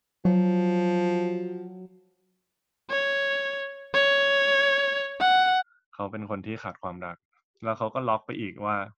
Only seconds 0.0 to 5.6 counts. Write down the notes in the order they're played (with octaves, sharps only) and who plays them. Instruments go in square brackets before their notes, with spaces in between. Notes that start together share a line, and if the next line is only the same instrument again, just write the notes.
[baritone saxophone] F3 [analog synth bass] F#3
[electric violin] C#5
C#5
F#5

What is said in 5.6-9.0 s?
เขาเป็นคนที่ขาดความรักแล้วเขาก็ล็อกไปอีกว่า